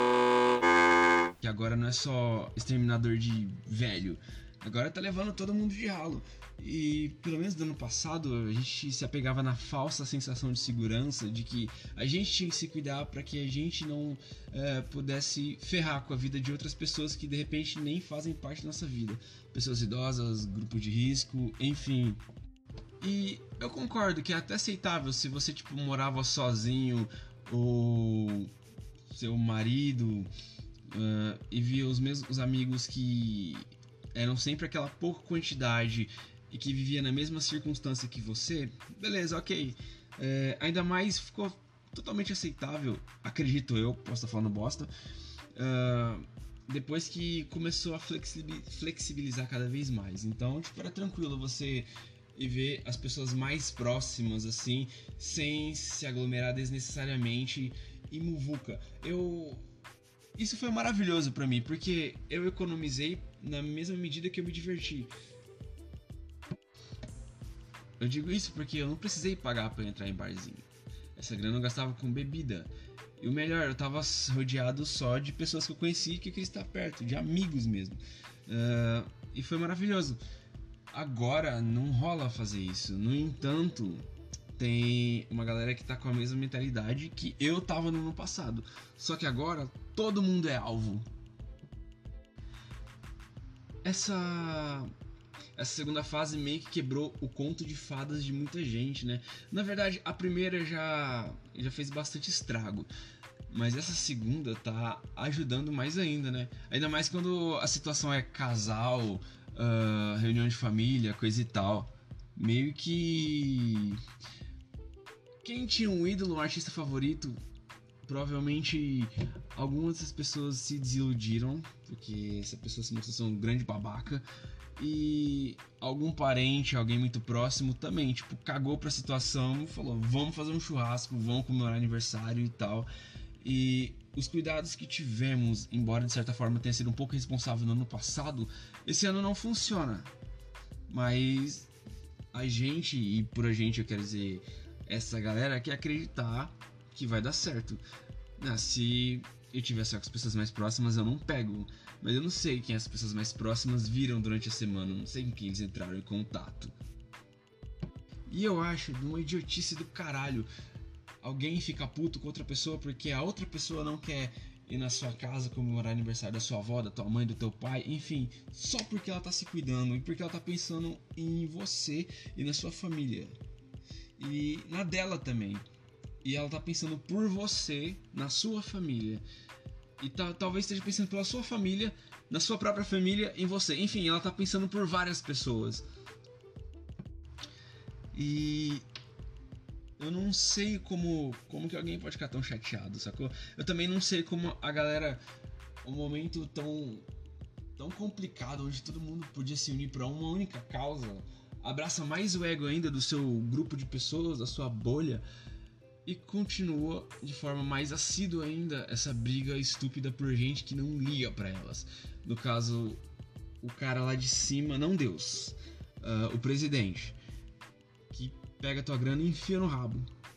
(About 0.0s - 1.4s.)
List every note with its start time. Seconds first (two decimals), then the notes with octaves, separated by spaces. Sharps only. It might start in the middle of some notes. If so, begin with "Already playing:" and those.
Already playing: B2
0.62 F2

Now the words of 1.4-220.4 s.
que agora não é só exterminador de velho, agora tá levando todo mundo de ralo. E pelo menos do ano passado a gente se apegava na falsa sensação de segurança de que a gente tinha que se cuidar para que a gente não é, pudesse ferrar com a vida de outras pessoas que de repente nem fazem parte da nossa vida. Pessoas idosas, grupo de risco, enfim. E eu concordo que é até aceitável se você tipo morava sozinho ou seu marido uh, e via os mesmos amigos que eram sempre aquela pouca quantidade e que vivia na mesma circunstância que você, beleza, ok. É, ainda mais ficou totalmente aceitável, acredito eu, posso estar falando bosta, uh, depois que começou a flexibilizar cada vez mais. Então, tipo, era tranquilo você e ver as pessoas mais próximas assim, sem se aglomerar desnecessariamente e muvuca. Eu isso foi maravilhoso para mim, porque eu economizei na mesma medida que eu me diverti. Eu digo isso porque eu não precisei pagar para entrar em barzinho. Essa grana eu gastava com bebida. E o melhor, eu tava rodeado só de pessoas que eu conheci que eu queria estar perto, de amigos mesmo. Uh, e foi maravilhoso. Agora não rola fazer isso. No entanto, tem uma galera que tá com a mesma mentalidade que eu tava no ano passado. Só que agora todo mundo é alvo. essa essa segunda fase meio que quebrou o conto de fadas de muita gente, né? Na verdade, a primeira já já fez bastante estrago. Mas essa segunda tá ajudando mais ainda, né? Ainda mais quando a situação é casal, uh, reunião de família, coisa e tal. Meio que. Quem tinha um ídolo, um artista favorito, provavelmente algumas dessas pessoas se desiludiram, porque essa pessoa se mostrou um grande babaca. E algum parente, alguém muito próximo também, tipo, cagou pra situação falou: vamos fazer um churrasco, vamos comemorar aniversário e tal. E os cuidados que tivemos, embora de certa forma tenha sido um pouco responsável no ano passado, esse ano não funciona. Mas a gente, e por a gente eu quero dizer essa galera, quer acreditar que vai dar certo. Ah, se eu tiver só com as pessoas mais próximas, eu não pego. Mas eu não sei quem as pessoas mais próximas viram durante a semana, não sei com quem eles entraram em contato. E eu acho de uma idiotice do caralho alguém fica puto com outra pessoa porque a outra pessoa não quer ir na sua casa comemorar aniversário da sua avó, da tua mãe, do teu pai, enfim, só porque ela tá se cuidando e porque ela tá pensando em você e na sua família. E na dela também. E ela tá pensando por você, na sua família. E tá, talvez esteja pensando pela sua família, na sua própria família, em você. Enfim, ela tá pensando por várias pessoas. E eu não sei como como que alguém pode ficar tão chateado, sacou? Eu também não sei como a galera um momento tão tão complicado onde todo mundo podia se unir para uma única causa, abraça mais o ego ainda do seu grupo de pessoas, da sua bolha e continua de forma mais assídua ainda essa briga estúpida por gente que não liga para elas. No caso, o cara lá de cima, não Deus, uh, o presidente, que pega tua grana e enfia no rabo.